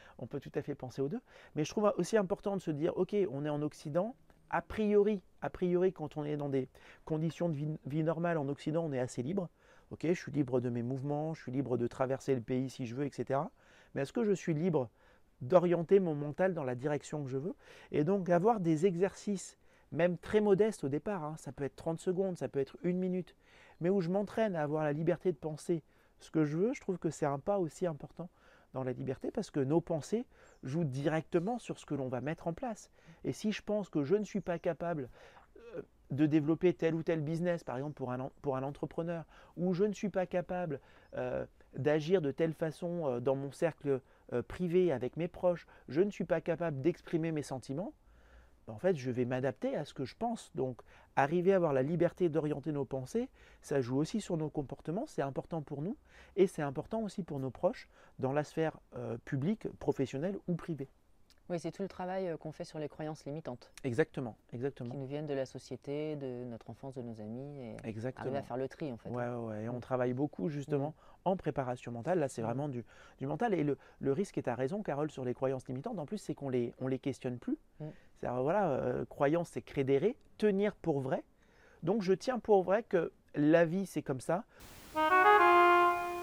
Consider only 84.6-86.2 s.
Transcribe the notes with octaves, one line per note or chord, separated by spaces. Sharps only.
D#4
F#4
G#4
F4